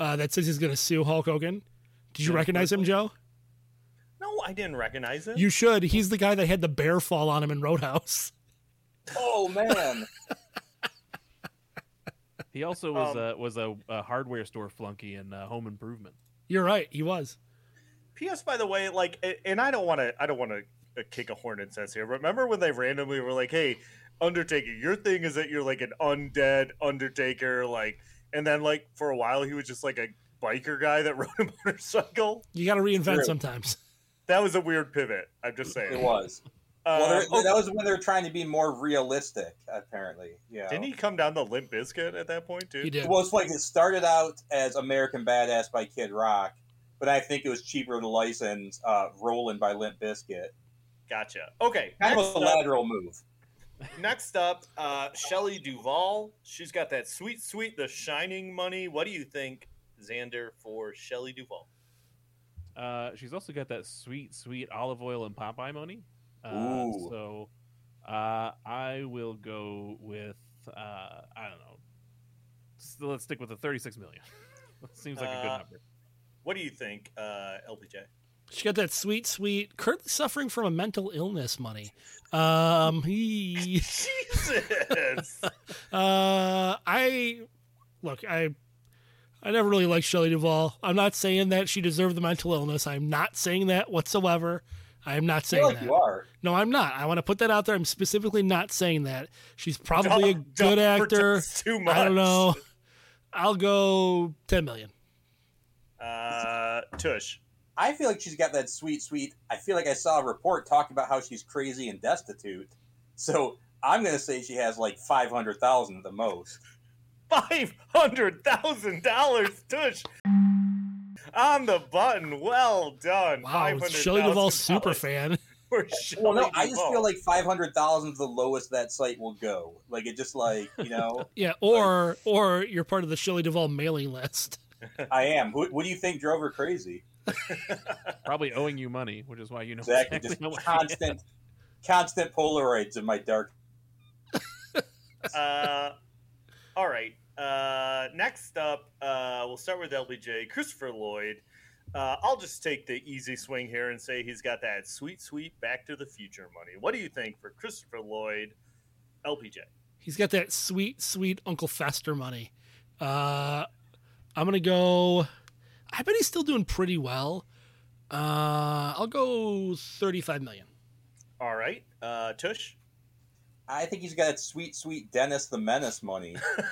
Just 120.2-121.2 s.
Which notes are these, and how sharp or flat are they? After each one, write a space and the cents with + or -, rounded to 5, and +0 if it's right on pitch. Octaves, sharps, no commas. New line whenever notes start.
G3 +15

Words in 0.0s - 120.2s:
uh, that says he's going to sue Hulk Hogan. Did you recognize him, Joe? No, I didn't recognize him. You should. He's the guy that had the bear fall on him in Roadhouse. Oh man, He also was Um, a was a, a hardware store flunky in uh, Home Improvement. You're right. He was. P.S. By the way, like, and I don't want to, I don't want to kick a hornet's nest here. Remember when they randomly were like, "Hey, Undertaker, your thing is that you're like an undead Undertaker," like, and then like for a while he was just like a biker guy that rode a motorcycle. You got to reinvent True. sometimes. That was a weird pivot. I'm just saying. it was. Well, they're- oh, that was when they were trying to be more realistic. Apparently, yeah. didn't he come down the Limp Bizkit at that point too? He did. Well, it's like it started out as American Badass by Kid Rock, but I think it was cheaper to license uh, Rollin' by Limp Bizkit. Gotcha. Okay. Kind next of a up- lateral move. Next up, uh, Shelley Duvall. She's got that sweet, sweet, the shining money. What do you think, Xander, for Shelley Duvall? Uh, she's also got that sweet, sweet olive oil and Popeye money. Uh, So uh, I will go with uh, I don't know. S- let's stick with the thirty-six million. Seems like a good Uh, number. What do you think, uh, LPJ? She got that sweet, sweet, currently suffering from a mental illness money. Um, he, Jesus. uh, I look, I, I never really liked Shelley Duvall. I'm not saying that she deserved the mental illness. I'm not saying that whatsoever. I am not I feel saying like that. you are. No, I'm not. I want to put that out there. I'm specifically not saying that. She's probably a Don't- good actor. too much. I don't know. I'll go 10 million. Uh, Tush. I feel like she's got that sweet, sweet. I feel like I saw a report talking about how she's crazy and destitute. So I'm going to say she has like five hundred thousand at the most. Five hundred thousand dollars, Tush,